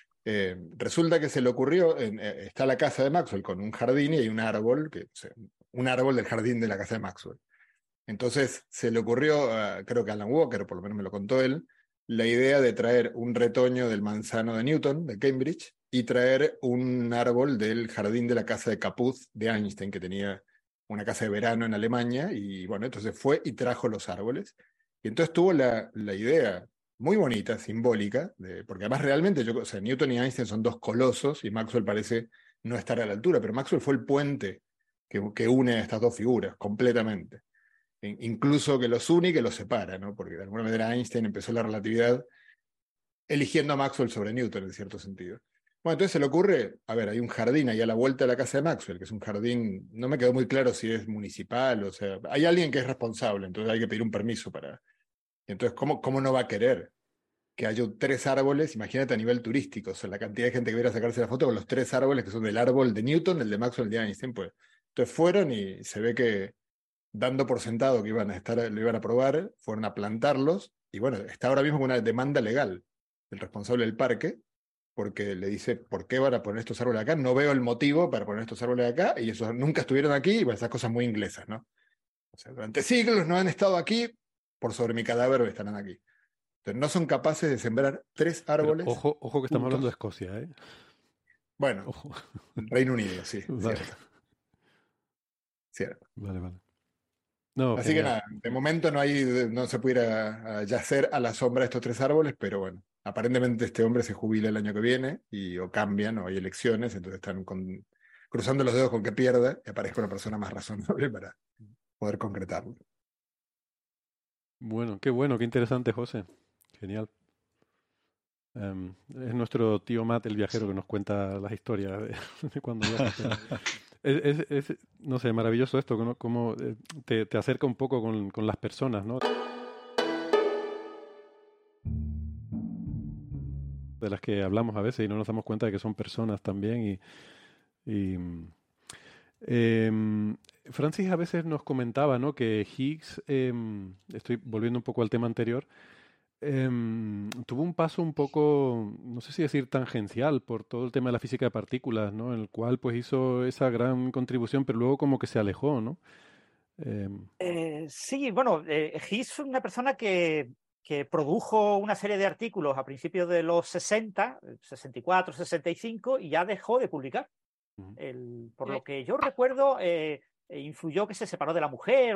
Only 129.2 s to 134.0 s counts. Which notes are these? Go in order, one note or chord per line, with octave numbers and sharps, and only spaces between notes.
B3 A4 B4
E3 E4 B4
G#4 A4 D5
D#2 A2
F3 A3 A#3 C#4
G#1 A2 D3
C#2 C#3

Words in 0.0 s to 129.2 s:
Eh, resulta que se le ocurrió, en- eh, está la casa de Maxwell con un jardín y hay un árbol, que, o sea, un árbol del jardín de la casa de Maxwell. Entonces se le ocurrió, creo que a Alan Walker, por lo menos me lo contó él, la idea de traer un retoño del manzano de Newton, de Cambridge, y traer un árbol del jardín de la casa de Capuz de Einstein, que tenía una casa de verano en Alemania, y bueno, entonces fue y trajo los árboles. Y entonces tuvo la, la idea muy bonita, simbólica, porque además realmente, yo, o sea, Newton y Einstein son dos colosos, y Maxwell parece no estar a la altura, pero Maxwell fue el puente que, que une a estas dos figuras completamente in- incluso que los une y que los separa, ¿no? Porque de alguna manera Einstein empezó la relatividad eligiendo a Maxwell sobre Newton, en cierto sentido. Bueno, entonces se le ocurre, a ver, hay un jardín ahí a la vuelta de la casa de Maxwell, que es un jardín, no me quedó muy claro si es municipal, o sea, hay alguien que es responsable, entonces hay que pedir un permiso para... Y entonces, ¿cómo, cómo no va a querer que haya tres árboles? Imagínate a nivel turístico, o sea, la cantidad de gente que viera sacarse la foto con los tres árboles que son del árbol de Newton, el de Maxwell, el de Einstein, pues. Entonces fueron y se ve que dando por sentado que iban a estar, lo iban a probar, fueron a plantarlos, y bueno, está ahora mismo con una demanda legal del responsable del parque, porque le dice, ¿por qué van a poner estos árboles acá? No veo el motivo para poner estos árboles acá, y esos nunca estuvieron aquí, y esas cosas muy inglesas, ¿no? O sea, durante siglos no han estado aquí, por sobre mi cadáver estarán aquí. Entonces no son capaces de sembrar tres Pero árboles. ojo, ojo que estamos hablando de Escocia, ¿eh? Bueno, Ojo. Reino Unido, sí. Vale. Cierto. Cierto. Vale, vale. No, Así que nada, de momento no hay, no se pudiera yacer a la sombra de estos tres árboles, pero bueno, aparentemente este hombre se jubila el año que viene y o cambian o hay elecciones, entonces están con- cruzando los dedos con que pierda y aparezca una persona más razonable para poder concretarlo. Bueno, qué bueno, qué interesante, José. Genial. Em, es nuestro tío Matt, el viajero, que nos cuenta las historias de, cuando viaja. Es, no sé, maravilloso esto, ¿no? Cómo eh, te, te acerca un poco con, con las personas, ¿no?